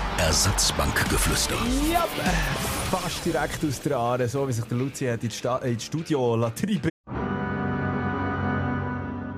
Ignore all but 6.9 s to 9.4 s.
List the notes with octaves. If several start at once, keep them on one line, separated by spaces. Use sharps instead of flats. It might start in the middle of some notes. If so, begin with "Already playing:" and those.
G1 C#2 F#2 G3 G#3 B3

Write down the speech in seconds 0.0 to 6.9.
Ersatzbankgeflüster. Ja, fast direkt aus der Aare, so wie sich der Luzi hat ins, ins Studio treiben,